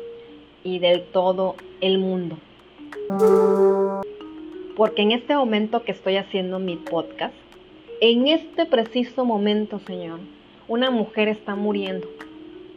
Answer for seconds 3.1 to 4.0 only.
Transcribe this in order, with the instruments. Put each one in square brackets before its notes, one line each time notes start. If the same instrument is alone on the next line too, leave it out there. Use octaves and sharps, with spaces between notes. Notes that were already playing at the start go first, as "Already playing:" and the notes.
Already playing: [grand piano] G3
[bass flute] A4
G4
A4
G4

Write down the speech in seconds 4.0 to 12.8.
Porque en este momento que estoy haciendo mi podcast, en este preciso momento, Señor, una mujer está muriendo,